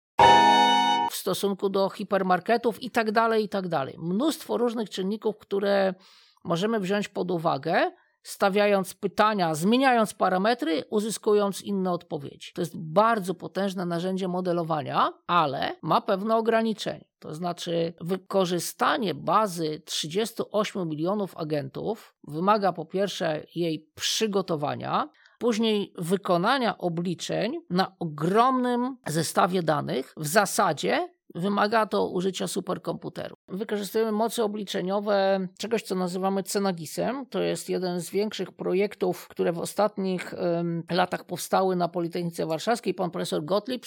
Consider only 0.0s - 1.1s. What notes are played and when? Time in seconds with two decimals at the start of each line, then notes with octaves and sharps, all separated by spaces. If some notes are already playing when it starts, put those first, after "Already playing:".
0.19 C3 E3 G#3 F#5 G#5 A#5 A6